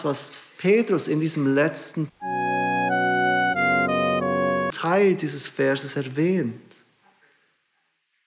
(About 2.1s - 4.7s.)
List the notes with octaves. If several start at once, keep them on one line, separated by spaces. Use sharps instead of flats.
B2 F#3 C#4 G#5
F#5
F#2 C#3 F#3 B3 F4 F5
D#5
C#5